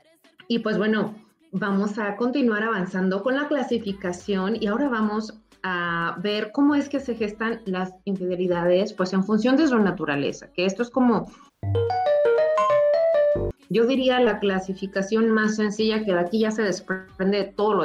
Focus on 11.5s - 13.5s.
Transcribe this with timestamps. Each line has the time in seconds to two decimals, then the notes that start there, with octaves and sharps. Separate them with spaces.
11.63 G2
11.75 A#4
11.90 F#5
12.06 D5
12.25 A#4
12.38 D#5
12.58 C6
12.70 D5
12.94 E5
13.14 D5
13.36 G1